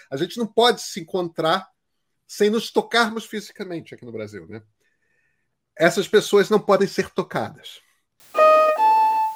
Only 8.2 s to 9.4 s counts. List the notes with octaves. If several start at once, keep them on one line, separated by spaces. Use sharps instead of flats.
D#5
A5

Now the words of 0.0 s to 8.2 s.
A gente não pode se encontrar sem nos tocarmos fisicamente aqui no Brasil, né? Essas pessoas não podem ser tocadas.